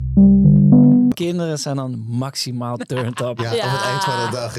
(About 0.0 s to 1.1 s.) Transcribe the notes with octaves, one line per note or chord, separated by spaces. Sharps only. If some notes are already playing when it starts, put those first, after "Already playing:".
Already playing: C2
G3
D3
B3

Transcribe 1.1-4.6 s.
kinderen zijn dan maximaal turned up. Ja, Ja. op het eind van de dag.